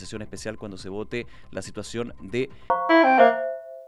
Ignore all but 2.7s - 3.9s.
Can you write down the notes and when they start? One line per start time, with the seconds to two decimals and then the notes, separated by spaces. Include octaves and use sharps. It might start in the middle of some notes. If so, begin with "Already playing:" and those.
Already playing: C5 F5 A#5 C#6
2.89 E4
3.04 C4
3.18 A#3 C5 E5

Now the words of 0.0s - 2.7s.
sesión especial cuando se vote la situación de